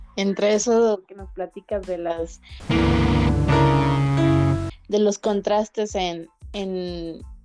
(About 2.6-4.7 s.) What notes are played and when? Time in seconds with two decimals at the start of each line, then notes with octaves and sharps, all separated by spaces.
2.71 C#2 G2 D3 E3 A#3 B3
3.48 C#3 D4 E4 A#4
4.17 F#1 E4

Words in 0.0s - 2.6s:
entre eso que nos platicas de las